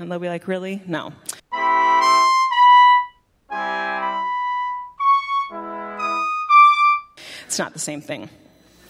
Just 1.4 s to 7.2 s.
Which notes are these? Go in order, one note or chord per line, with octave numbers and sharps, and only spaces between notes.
A3 C4 E4 G4 B5
C6
B5
G3 C4 E4 G4 G#5
B5
C#6
G#3 B3 E4
D#6
D6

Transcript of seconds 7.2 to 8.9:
it's not the same thing.